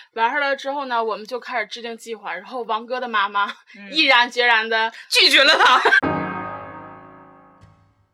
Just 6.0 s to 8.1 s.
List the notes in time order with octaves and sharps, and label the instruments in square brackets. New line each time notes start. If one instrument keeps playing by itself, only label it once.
[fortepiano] G#1 F#2 D#4 G#4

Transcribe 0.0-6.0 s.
完事儿了之后呢，我们就开始制定计划。然后王哥的妈妈毅然决然的 拒绝了他，